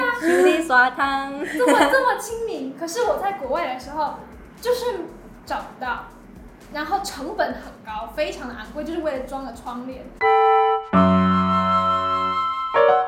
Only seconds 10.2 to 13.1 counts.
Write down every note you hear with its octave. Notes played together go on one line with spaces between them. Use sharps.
A4 G5 B5 B6
F#2 E5 C6 D6 E6
A#4 C#5 D5
F#5